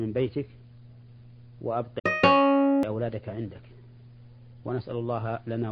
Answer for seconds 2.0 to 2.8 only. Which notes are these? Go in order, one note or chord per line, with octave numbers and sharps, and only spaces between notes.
D#5
C#4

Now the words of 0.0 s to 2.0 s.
من بيتك وأبق